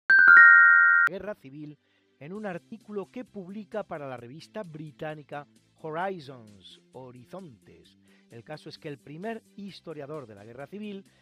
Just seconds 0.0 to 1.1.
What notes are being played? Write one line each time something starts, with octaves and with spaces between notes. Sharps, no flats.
G6
F#6
F6
A#6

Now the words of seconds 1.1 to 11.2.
Guerra Civil, en un artículo que publica para la revista británica Horizons, Horizontes. El caso es que el primer historiador de la Guerra Civil,